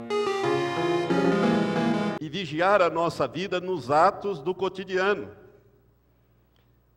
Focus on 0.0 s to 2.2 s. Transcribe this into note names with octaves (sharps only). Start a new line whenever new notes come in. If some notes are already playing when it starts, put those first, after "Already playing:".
Already playing: A#2
G#4
G4
C#3 F4
E3
F3 C#4
G3
F3
G#3
E3 A#3
G#3
E3 A#3
G#3